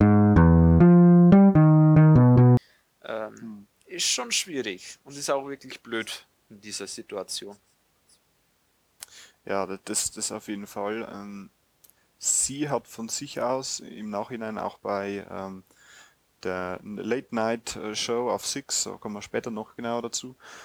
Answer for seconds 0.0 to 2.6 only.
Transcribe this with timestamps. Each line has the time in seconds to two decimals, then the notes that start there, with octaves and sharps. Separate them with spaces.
0.01 G#2
0.36 E2
0.80 F3
1.32 G3
1.55 D#3
1.96 D#3
2.16 B2
2.37 B2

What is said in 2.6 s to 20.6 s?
Ähm, hm. Ist schon schwierig und ist auch wirklich blöd in dieser Situation. Ja, das, das auf jeden Fall. Ähm, sie hat von sich aus im Nachhinein auch bei ähm, der Late Night äh, Show auf Six, da kommen wir später noch genauer dazu,